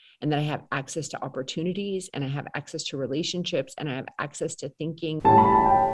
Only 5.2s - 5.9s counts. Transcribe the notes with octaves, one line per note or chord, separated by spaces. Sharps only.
A2 G3 A5
B5
A5
G5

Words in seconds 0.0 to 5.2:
and that I have access to opportunities and I have access to relationships and I have access to thinking.